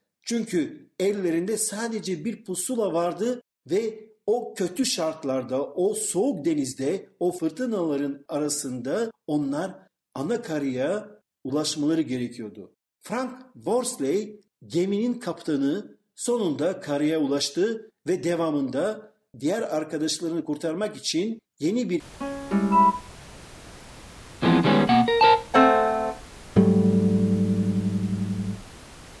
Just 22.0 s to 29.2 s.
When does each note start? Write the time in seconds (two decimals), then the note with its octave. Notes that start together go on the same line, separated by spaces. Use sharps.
22.20 C#4
22.51 G3 G#3 E4
22.72 E5 B5
24.42 E2 E3 F3 G#3 B3 C4
24.64 D#3 G3 G#3 B3 C#4
24.89 B2 A#3 F#5
25.08 A#4
25.21 A#4 C5 A5
25.54 A3 C4 C5 F#5 G#5
26.56 G#2 F#3 G3 A3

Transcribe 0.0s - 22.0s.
Çünkü ellerinde sadece bir pusula vardı ve o kötü şartlarda, o soğuk denizde, o fırtınaların arasında onlar ana karaya ulaşmaları gerekiyordu. Frank Worsley geminin kaptanı sonunda karaya ulaştı ve devamında diğer arkadaşlarını kurtarmak için yeni bir